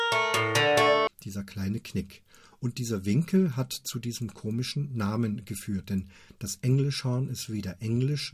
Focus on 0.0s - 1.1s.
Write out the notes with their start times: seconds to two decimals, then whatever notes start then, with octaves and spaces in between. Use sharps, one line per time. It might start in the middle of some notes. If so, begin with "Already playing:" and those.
Already playing: A#4
0.12 A3
0.34 A2
0.55 D3
0.77 A3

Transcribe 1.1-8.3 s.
dieser kleine Knick. Und dieser Winkel hat zu diesem komischen Namen geführt, denn das Englischhorn ist weder Englisch